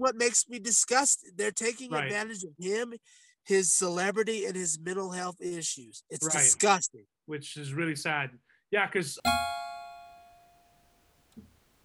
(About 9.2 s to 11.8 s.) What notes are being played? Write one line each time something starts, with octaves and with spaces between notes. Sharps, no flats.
F5 G#5 C#6